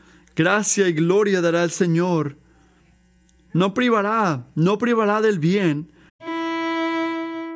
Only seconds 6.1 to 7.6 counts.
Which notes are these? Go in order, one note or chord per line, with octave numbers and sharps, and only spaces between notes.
E4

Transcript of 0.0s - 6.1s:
Gracia y gloria dará el Señor. No privará, no privará del bien